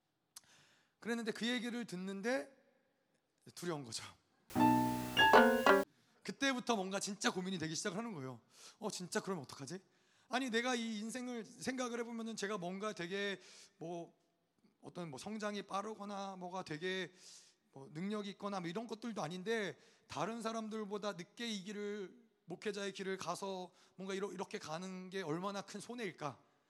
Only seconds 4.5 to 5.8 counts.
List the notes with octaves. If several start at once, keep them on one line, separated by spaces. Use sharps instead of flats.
B1 A5
A5 G#6 F7
A#3 B3 A4 C5
G3 C#4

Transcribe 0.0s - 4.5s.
그랬는데 그 얘기를 듣는데 두려운 거죠.